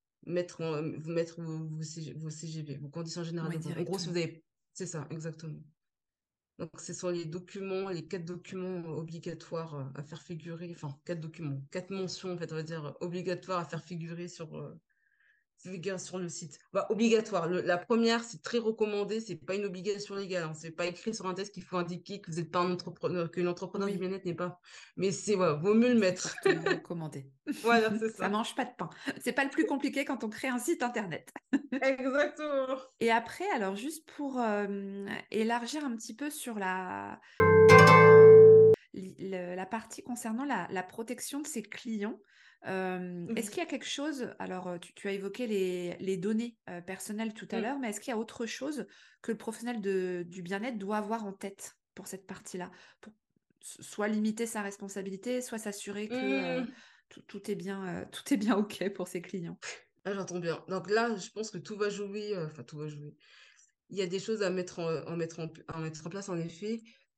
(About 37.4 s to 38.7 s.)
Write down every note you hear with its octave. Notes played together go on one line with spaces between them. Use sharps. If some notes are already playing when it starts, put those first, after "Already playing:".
Already playing: G2 E3 A4 C5
A2 E3 C5
D5
A4 C5